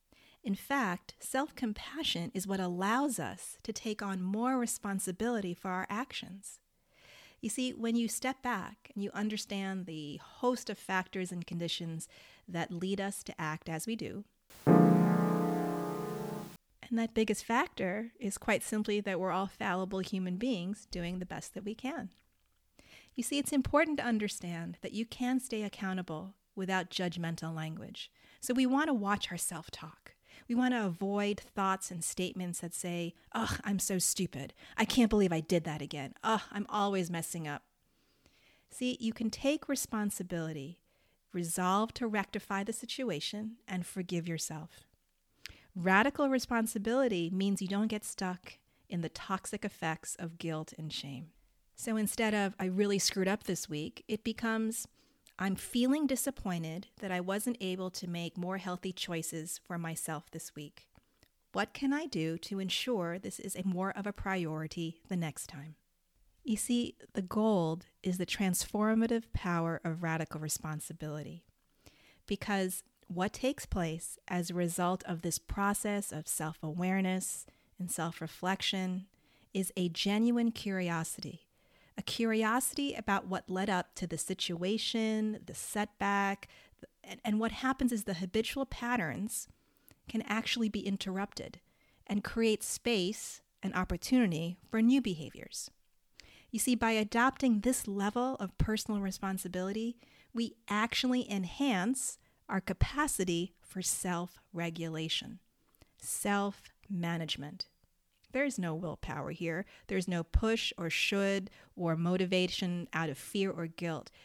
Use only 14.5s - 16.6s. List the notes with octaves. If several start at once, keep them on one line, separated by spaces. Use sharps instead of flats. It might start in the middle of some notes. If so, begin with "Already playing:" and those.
D3 E3 F3 G#3 A#3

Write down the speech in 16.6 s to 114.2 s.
and that biggest factor is quite simply that we're all fallible human beings doing the best that we can. You see, it's important to understand that you can stay accountable without judgmental language. So we want to watch our self talk. We want to avoid thoughts and statements that say, Ugh, I'm so stupid. I can't believe I did that again. Ugh, I'm always messing up. See, you can take responsibility, resolve to rectify the situation, and forgive yourself. Radical responsibility means you don't get stuck in the toxic effects of guilt and shame. So instead of, I really screwed up this week, it becomes, I'm feeling disappointed that I wasn't able to make more healthy choices for myself this week. What can I do to ensure this is a more of a priority the next time? You see, the gold is the transformative power of radical responsibility. Because what takes place as a result of this process of self awareness and self reflection is a genuine curiosity. A curiosity about what led up to the situation, the setback, and, and what happens is the habitual patterns can actually be interrupted and create space and opportunity for new behaviors. You see, by adopting this level of personal responsibility, we actually enhance our capacity for self regulation, self management. There is no willpower here. There's no push or should or motivation out of fear or guilt.